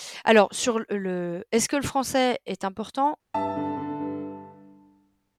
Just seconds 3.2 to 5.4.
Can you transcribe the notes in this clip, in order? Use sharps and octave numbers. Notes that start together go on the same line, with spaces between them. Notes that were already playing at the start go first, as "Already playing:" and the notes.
G2 E5 A5
D3
D3
G2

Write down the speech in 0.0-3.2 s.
Alors, sur le- est-ce que le français est important?